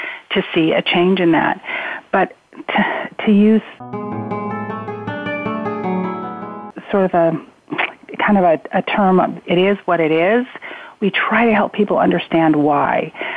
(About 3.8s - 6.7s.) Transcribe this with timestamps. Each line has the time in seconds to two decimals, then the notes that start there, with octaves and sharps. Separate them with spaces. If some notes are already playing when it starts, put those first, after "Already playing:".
Already playing: B2 B3
3.93 G#3
4.12 A2
4.31 G#3
4.50 A4
4.70 A3
4.88 G#4
5.07 D4
5.26 D5
5.45 A3
5.65 G#4
5.84 F#3
6.04 E4
6.23 B3
6.42 G#3